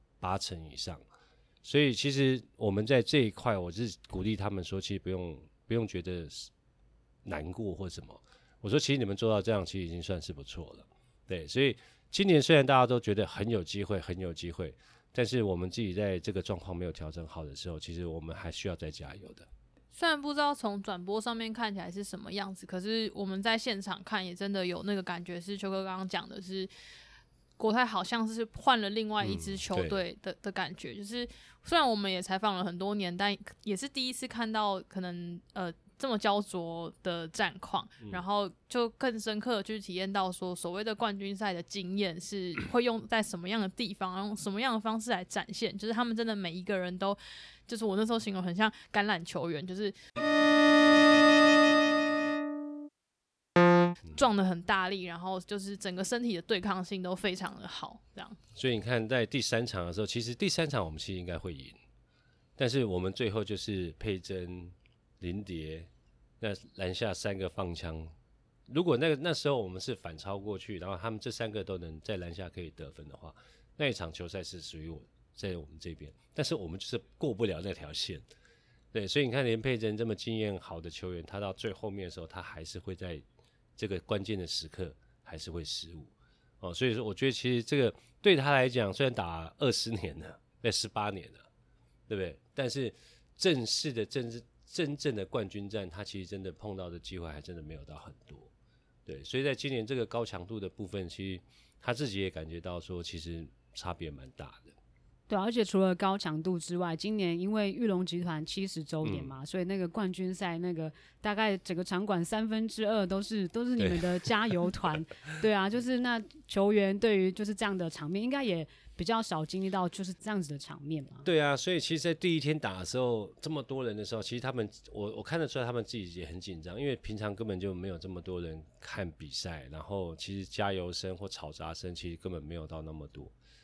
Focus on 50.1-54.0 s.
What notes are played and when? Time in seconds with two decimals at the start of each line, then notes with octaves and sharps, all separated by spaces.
50.21 D4 D#5
53.56 F3